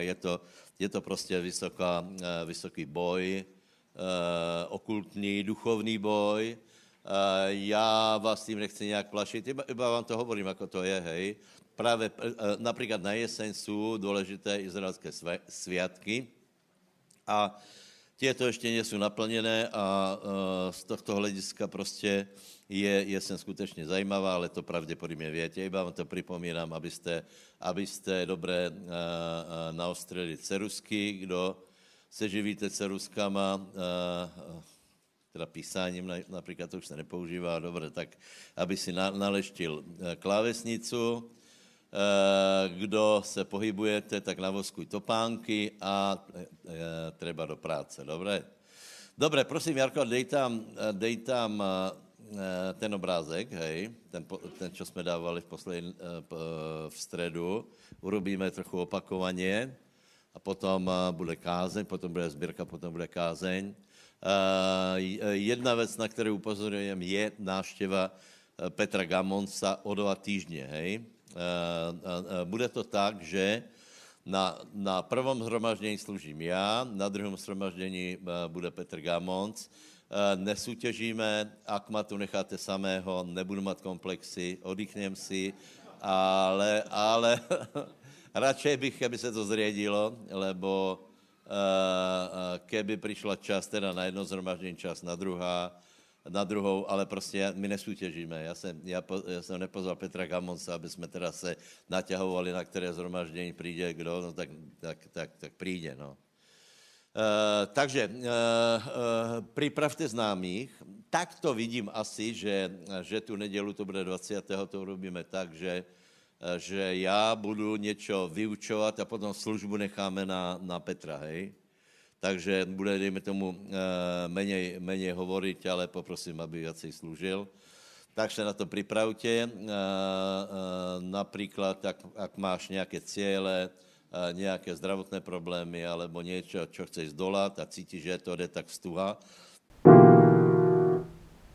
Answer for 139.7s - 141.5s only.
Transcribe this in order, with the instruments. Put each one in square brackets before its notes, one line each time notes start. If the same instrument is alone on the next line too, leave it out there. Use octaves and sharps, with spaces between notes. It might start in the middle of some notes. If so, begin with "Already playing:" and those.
[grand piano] B2 D3 E3 A#3 F4 G4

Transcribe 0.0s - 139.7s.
je to, je to prostě vysoká, eh, vysoký boj, uh, okultní, duchovní boj. Uh, já vás tím nechci nějak plašit, iba, iba vám to hovorím, jako to je, hej. Právě například na jeseň jsou důležité izraelské světky a tieto ještě nejsou naplněné a uh, z tohto hlediska prostě je, je sem skutečně zajímavá, ale to pravděpodobně větě. Iba vám to připomínám, abyste, abyste dobré uh, uh, naostrili cerusky, kdo se živíte ceruskama, teda písáním, například to už se nepoužívá, dobře, tak aby si na, naleštil klávesnicu, kdo se pohybujete, tak navoskuj topánky a treba do práce, dobré? Dobré, prosím, Jarko, dej tam, dej tam Eh, ten obrázek, hej, ten, ten čo jsme dávali v poslední, eh, v středu, urobíme trochu opakovaně a potom eh, bude kázeň, potom bude sbírka, potom bude kázeň. Jedna věc, na kterou upozorňujem, je návštěva Petra Gamonsa o dva týždně, hej. Bude to tak, že na, na prvom zhromaždění služím já, na druhém zhromaždění bude Petr Gamons, Eh, nesútěžíme, ak ma tu necháte samého, nebudu mít komplexy, oddychnem si, ale, ale radšej bych, aby se to zriedilo, lebo keby přišla čas teda na jedno zhromaždění, čas na druhá, na druhou, ale prostě my nesútěžíme. Já jsem, já, po, já jsem nepozval Petra Gamonsa, aby jsme teda se naťahovali, na které zhromaždění přijde kdo, no tak, tak, tak, tak přijde, no. Uh, takže uh, uh, připravte známých. Tak to vidím asi, že, že tu nedělu to bude 20. to urobíme tak, že, že já budu něco vyučovat a potom službu necháme na, na Petra, hej? Takže bude, dejme tomu, méně, méně hovoriť, ale poprosím, aby viacej služil. Takže na to připravte. Uh, uh, například, ak, ak máš nějaké cíle, nějaké zdravotné problémy alebo něco, čo chceš zdolat a cítíš, že to jde tak stuha,